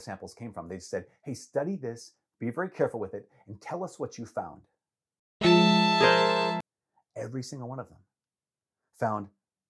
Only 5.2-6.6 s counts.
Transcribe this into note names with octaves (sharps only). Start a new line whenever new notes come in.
F3 G#3 E5 A5
G#4 A#4 C5